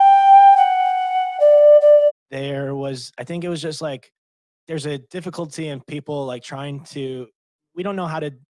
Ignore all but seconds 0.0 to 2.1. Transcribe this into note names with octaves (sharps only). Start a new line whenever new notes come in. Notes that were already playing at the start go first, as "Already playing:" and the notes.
Already playing: G5
F#5
D5
D5